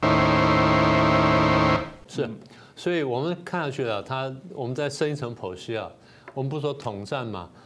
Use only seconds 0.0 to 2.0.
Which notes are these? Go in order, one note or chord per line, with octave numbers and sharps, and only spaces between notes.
D#2 A2 D#3 C#4 E4 C5